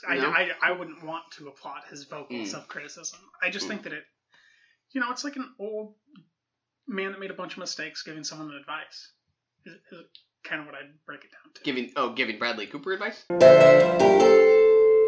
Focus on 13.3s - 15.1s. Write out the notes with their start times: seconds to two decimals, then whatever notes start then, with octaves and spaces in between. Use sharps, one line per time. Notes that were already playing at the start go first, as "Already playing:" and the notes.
Already playing: F3
13.41 D3 C5 E5
13.60 F3 C5 E5
13.80 G2
13.99 G2 G4 A#4
14.20 A4 C5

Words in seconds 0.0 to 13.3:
I, No? I, I wouldn't want to applaud his vocal Mm. self criticism. I just Mm. think that it, you know, it's like an old man that made a bunch of mistakes giving someone advice. Is, is kind of what I'd break it down to. giving oh giving Bradley Cooper advice.